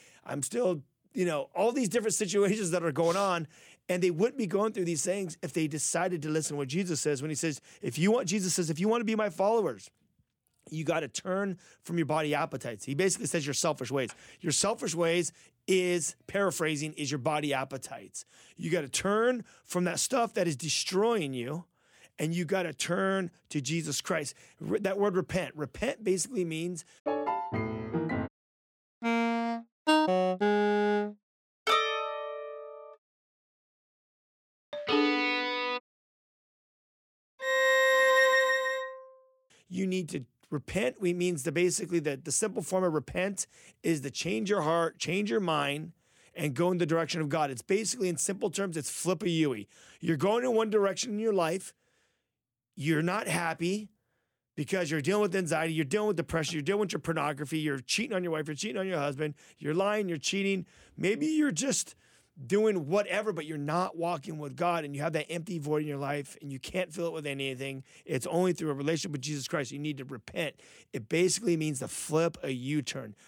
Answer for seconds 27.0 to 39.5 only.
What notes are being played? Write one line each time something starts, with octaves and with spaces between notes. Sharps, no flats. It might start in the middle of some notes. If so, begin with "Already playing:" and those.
D4 A4 C#5 G#5
F5 A5 B5
E1 A2 C7
D#3 E3 A#3
F#1 A2 C4 B6
A#3
D#4
F#3
G#3
A4 D5 D#5
D5
B3 D4 G#4 A4
C5 A#6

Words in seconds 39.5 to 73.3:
you need to repent. We means the basically the, the simple form of repent is to change your heart, change your mind, and go in the direction of God. It's basically in simple terms, it's flip a Yui. You're going in one direction in your life you're not happy because you're dealing with anxiety, you're dealing with depression, you're dealing with your pornography, you're cheating on your wife, you're cheating on your husband, you're lying, you're cheating. Maybe you're just doing whatever, but you're not walking with God and you have that empty void in your life and you can't fill it with anything. It's only through a relationship with Jesus Christ. You need to repent. It basically means to flip a U turn.